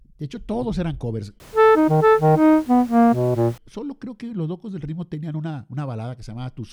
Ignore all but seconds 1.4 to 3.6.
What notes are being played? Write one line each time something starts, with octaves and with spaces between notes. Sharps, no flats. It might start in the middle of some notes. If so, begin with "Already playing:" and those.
A4
D#4
D#3
A4
D#3
D#4
B3
A#3
B2
A#2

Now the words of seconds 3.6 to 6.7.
Solo creo que los locos del ritmo tenían una, una balada que se llamaba Tus